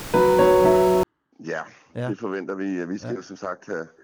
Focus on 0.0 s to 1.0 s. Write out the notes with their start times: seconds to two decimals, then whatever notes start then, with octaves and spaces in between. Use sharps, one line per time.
0.14 F#3 B4
0.39 F#3 C#5
0.64 F#3 E5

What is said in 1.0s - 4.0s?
Ja, ja, det forventer vi. Vi skal ja. jo som sagt have,